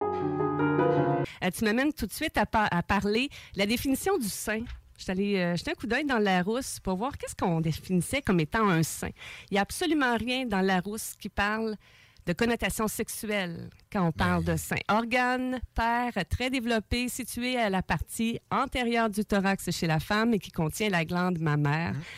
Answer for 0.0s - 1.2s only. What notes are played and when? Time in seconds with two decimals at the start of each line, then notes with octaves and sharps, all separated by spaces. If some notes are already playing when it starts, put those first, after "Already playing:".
0.01 F#2 G#4
0.20 D3 G4
0.39 D3 G#4
0.59 D3 A#4
0.78 F3 B4
0.97 C#3